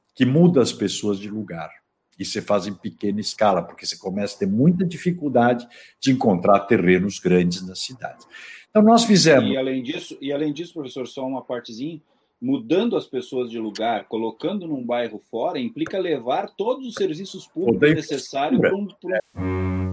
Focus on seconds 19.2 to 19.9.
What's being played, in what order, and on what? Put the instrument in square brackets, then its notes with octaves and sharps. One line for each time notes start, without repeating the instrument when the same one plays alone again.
[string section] F#2